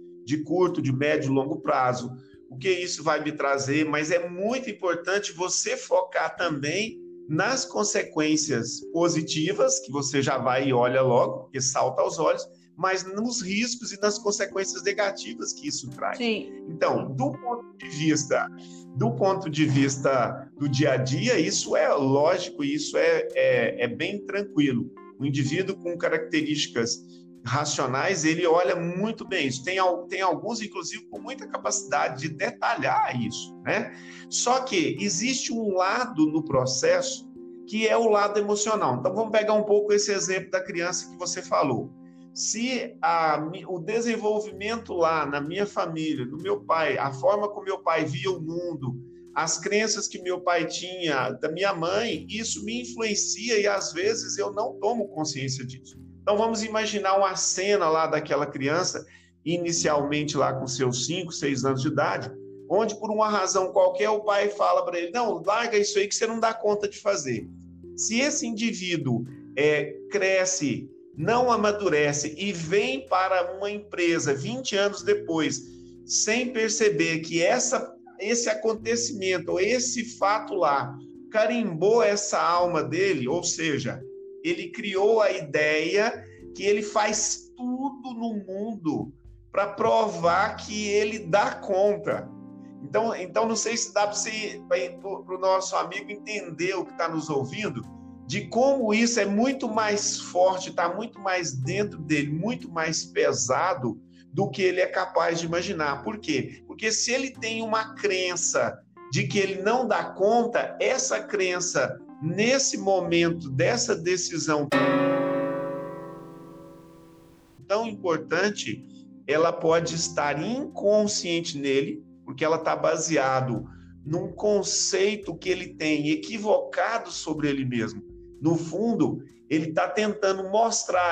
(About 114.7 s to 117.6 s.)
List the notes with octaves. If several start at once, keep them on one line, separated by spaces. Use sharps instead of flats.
C#3 E3 F#3 C4 C#4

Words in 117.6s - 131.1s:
tão importante, ela pode estar inconsciente nele, porque ela está baseado num conceito que ele tem equivocado sobre ele mesmo. No fundo, ele está tentando mostrar